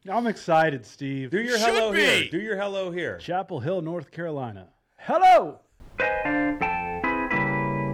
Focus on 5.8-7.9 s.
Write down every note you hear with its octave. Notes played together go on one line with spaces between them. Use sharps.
B4 C5 D#5 G5 G#5
D3 D4 C5 D5 F5
F2 A4 G5 A5
C4 E4 G#4 B4
C#3 G3 A#3 E4 B4